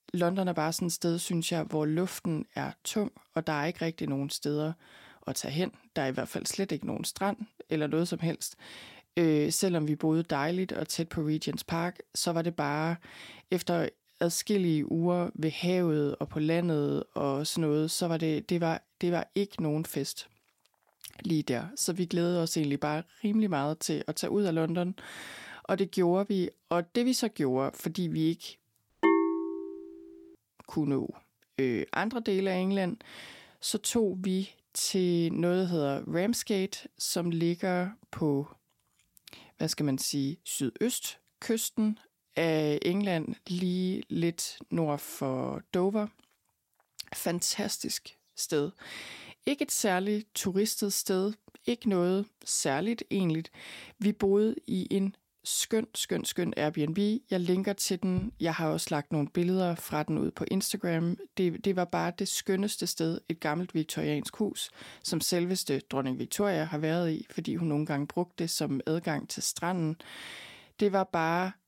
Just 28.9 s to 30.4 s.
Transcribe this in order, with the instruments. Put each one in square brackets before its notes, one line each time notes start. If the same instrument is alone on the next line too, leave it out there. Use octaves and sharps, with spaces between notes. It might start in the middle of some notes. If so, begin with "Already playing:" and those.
[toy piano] E4 G4